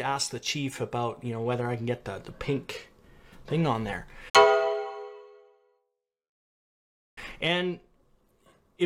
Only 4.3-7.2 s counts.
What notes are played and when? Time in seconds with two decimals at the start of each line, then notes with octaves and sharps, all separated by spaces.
4.35 G#4 B4 E5 G5 B5 C#6